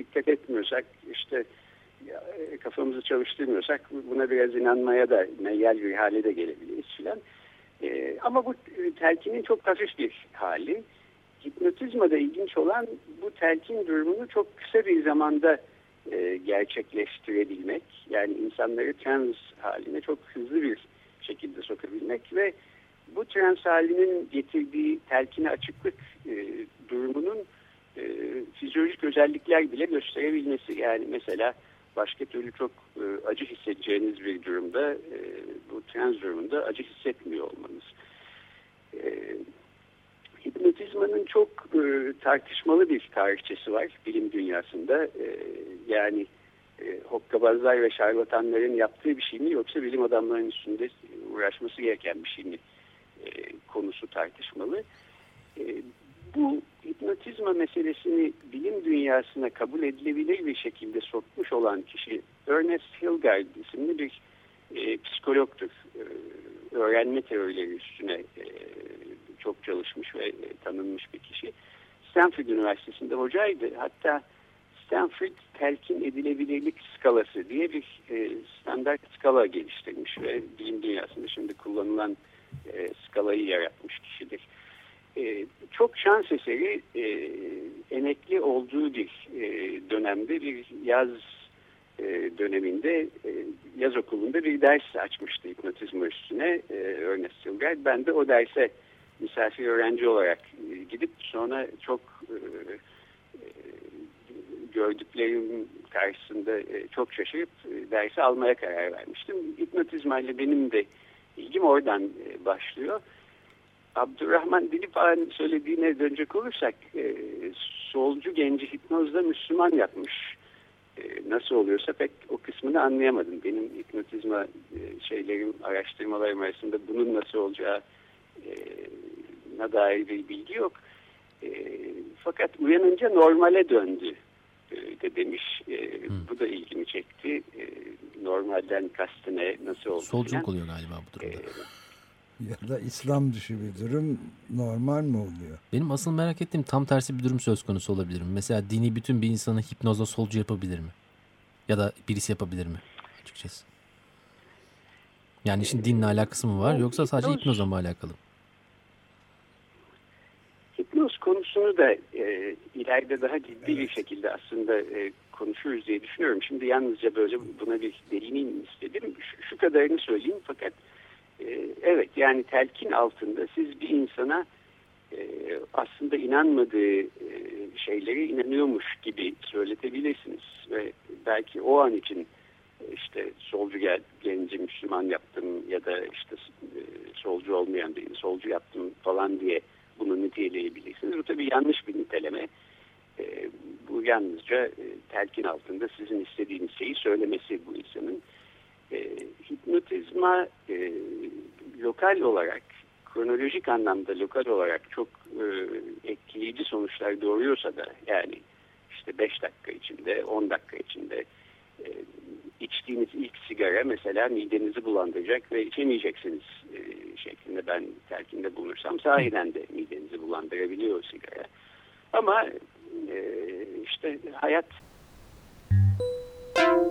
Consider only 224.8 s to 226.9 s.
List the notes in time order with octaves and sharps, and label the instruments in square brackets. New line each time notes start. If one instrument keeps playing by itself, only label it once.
[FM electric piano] G2
B4
[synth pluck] E4 F4 C5